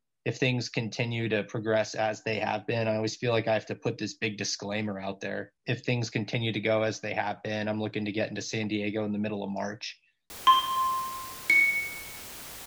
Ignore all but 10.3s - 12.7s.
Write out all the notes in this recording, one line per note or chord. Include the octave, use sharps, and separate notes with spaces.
C6
C#7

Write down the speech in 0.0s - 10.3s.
if things continue to progress as they have been, I always feel like I have to put this big disclaimer out there. If things continue to go as they have been, I'm looking to get into San Diego in the middle of March.